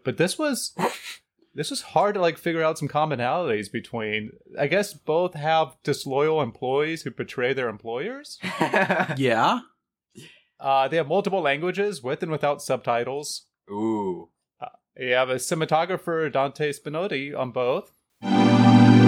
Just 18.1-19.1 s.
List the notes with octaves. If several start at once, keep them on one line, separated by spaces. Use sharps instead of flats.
A#2 G3 B3 D4 G5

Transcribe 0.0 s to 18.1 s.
But this was this was hard to like figure out some commonalities between. I guess both have disloyal employees who betray their employers. yeah. Uh, they have multiple languages with and without subtitles. Ooh. You have a cinematographer, Dante Spinotti, on both,